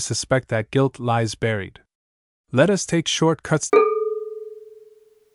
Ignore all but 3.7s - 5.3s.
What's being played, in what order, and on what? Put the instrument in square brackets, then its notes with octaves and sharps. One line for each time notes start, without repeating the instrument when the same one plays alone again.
[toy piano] G#4 A4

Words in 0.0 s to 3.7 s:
suspect that guilt lies buried. Let us take short cuts